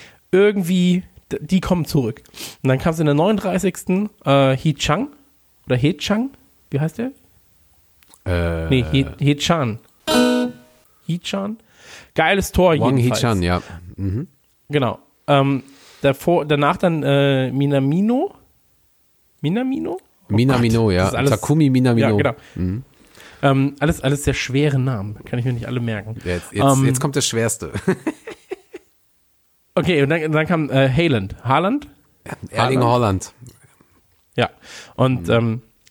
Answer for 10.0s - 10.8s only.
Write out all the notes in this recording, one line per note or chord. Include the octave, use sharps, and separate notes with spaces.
B3 D#4 A4